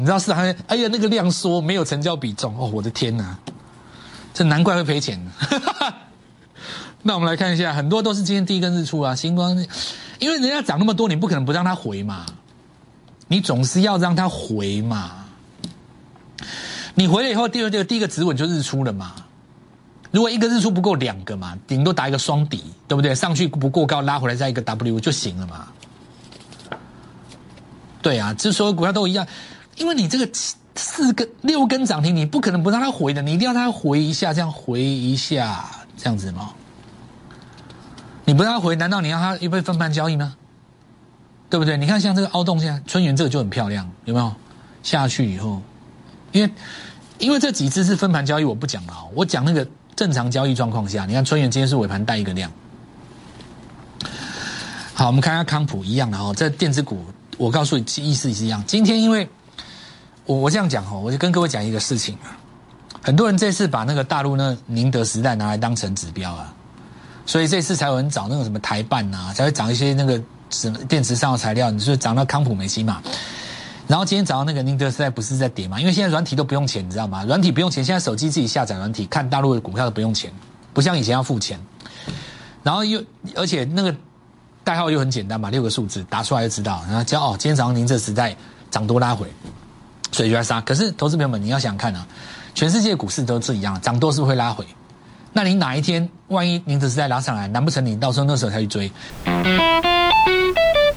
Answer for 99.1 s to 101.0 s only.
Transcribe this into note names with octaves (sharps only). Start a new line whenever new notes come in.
F2
F#3
E4
F4
A5
F#4
E5
D5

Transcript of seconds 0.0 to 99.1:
你知道市场上，哎呀，那个量缩没有成交比重哦，我的天哪，这难怪会赔钱。那我们来看一下，很多都是今天第一根日出啊，星光，因为人家涨那么多，你不可能不让它回嘛，你总是要让它回嘛。你回来以后，第二个第一个止稳就日出了嘛。如果一个日出不够，两个嘛，顶多打一个双底，对不对？上去不过高，拉回来再一个 W 就行了嘛。对啊，这所有股票都一样，因为你这个四根六根涨停，你不可能不让它回的，你一定要它回一下，这样回一下，这样子吗？你不让它回，难道你要它又被分盘交易吗？对不对？你看像这个凹洞，现在春元这个就很漂亮，有没有？下去以后，因为因为这几只是分盘交易，我不讲了，我讲那个正常交易状况下，你看春元今天是尾盘带一个量。好，我们看一下康普一样的哦，这电子股。我告诉你，意思是一样。今天因为我我这样讲哦，我就跟各位讲一个事情啊。很多人这次把那个大陆那宁德时代拿来当成指标啊，所以这次才有人找那个什么台办呐，才会涨一些那个什么电池上的材料，你说涨到康普美西嘛。然后今天早上那个宁德时代不是在跌嘛？因为现在软体都不用钱，你知道吗？软体不用钱，现在手机自己下载软体看大陆的股票都不用钱，不像以前要付钱。然后又而且那个。代号又很简单嘛，六个数字打出来就知道。然后叫哦，今天早上您这时代涨多拉回，所以就要杀。可是投资朋友们，你要想看啊，全世界股市都是一样，涨多是不是会拉回？那你哪一天万一宁德时代拉上来，难不成你到时候那时候才去追？